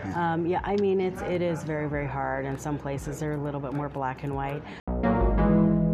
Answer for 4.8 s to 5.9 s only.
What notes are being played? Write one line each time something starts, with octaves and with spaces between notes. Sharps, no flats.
B1
A#2 F#3 A#3
G#1
E3 G#3